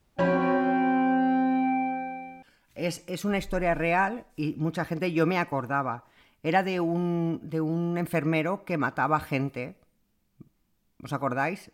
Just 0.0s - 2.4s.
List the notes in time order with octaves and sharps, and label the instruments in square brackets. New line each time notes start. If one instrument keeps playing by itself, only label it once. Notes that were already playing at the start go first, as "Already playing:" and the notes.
[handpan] F3 F#4 [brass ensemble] C4 [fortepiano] C#4 C#5 B5 [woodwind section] G5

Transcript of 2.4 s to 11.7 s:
Es, es una historia real y mucha gente, yo me acordaba. Era de un, de un enfermero que mataba gente. ¿Os acordáis?